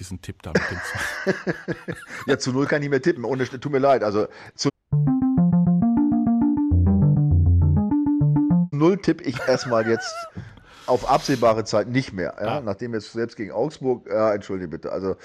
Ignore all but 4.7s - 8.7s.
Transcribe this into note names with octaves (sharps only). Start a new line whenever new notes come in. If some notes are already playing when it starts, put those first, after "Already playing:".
D3
C4
C4
F3
F3
F3
A#3
D4
A#3
A#3
D4
D4
F2
G3
D3
D3
F2
F2
D3
G#3
D4
D4
D3
D4
F3